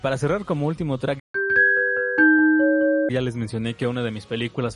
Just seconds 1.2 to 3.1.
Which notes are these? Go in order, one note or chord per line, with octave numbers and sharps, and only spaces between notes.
G4 G6
G6
B4 G#6
B4
B4
D#4 G6
D#4
C#5
C#5